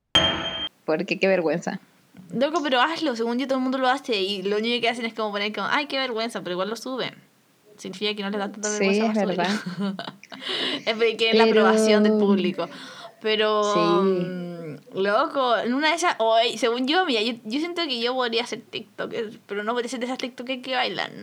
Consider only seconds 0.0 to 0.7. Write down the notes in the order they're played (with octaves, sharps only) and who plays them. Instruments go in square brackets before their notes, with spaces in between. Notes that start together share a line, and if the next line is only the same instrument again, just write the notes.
[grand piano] G7